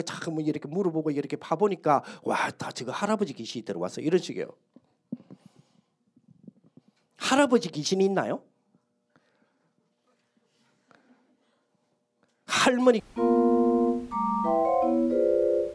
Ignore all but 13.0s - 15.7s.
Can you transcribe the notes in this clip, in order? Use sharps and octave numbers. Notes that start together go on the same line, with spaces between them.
A#3 B3 F4 A#4 F5 C6
G3 A3 A#5 D6
E4 B4 E5 G5 C6
C5 C#5 F5 F#5 C6
B3 E4 C#5
F4 G#4 B4 C5 D5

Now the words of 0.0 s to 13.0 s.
자꾸 뭐 이렇게 물어보고 이렇게 봐보니까 와다 지금 할아버지 귀신이 들어왔어 이런 식이에요. 할아버지 귀신이 있나요? 할머니